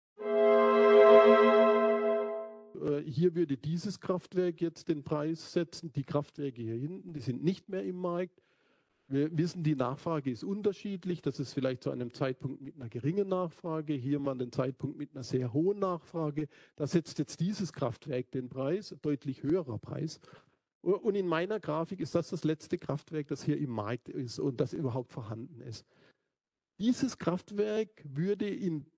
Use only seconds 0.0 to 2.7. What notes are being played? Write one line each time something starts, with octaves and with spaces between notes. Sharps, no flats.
A#3 G#4 C5 E5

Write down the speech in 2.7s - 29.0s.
Äh, hier würde dieses Kraftwerk jetzt den Preis setzen. Die Kraftwerke hier hinten, die sind nicht mehr im Markt. Wir wissen, die Nachfrage ist unterschiedlich. Das ist vielleicht zu einem Zeitpunkt mit einer geringen Nachfrage. Hier mal den Zeitpunkt mit einer sehr hohen Nachfrage. Da setzt jetzt dieses Kraftwerk den Preis, deutlich höherer Preis. Und in meiner Grafik ist das das letzte Kraftwerk, das hier im Markt ist und das überhaupt vorhanden ist. Dieses Kraftwerk würde in